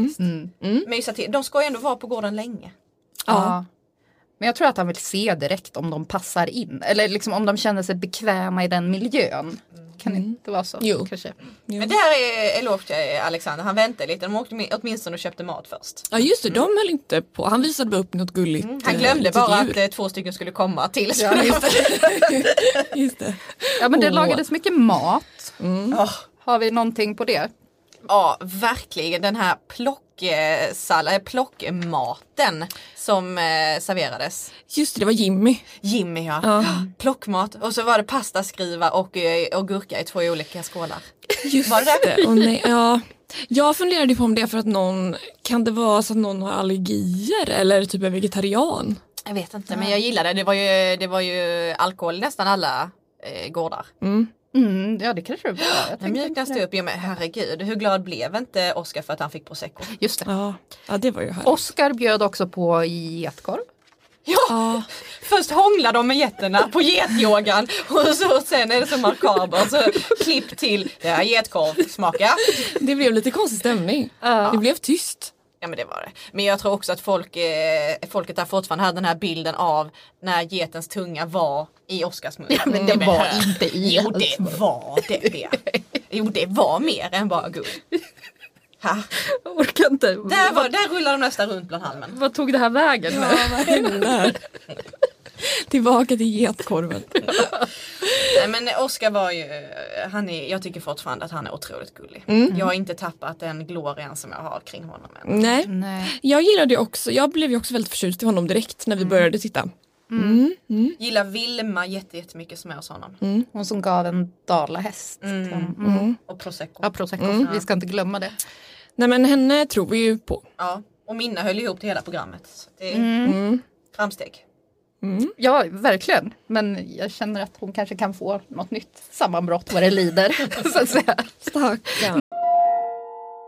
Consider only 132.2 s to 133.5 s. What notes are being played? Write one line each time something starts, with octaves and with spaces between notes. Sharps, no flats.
F5
B5
G#5
A#4
A5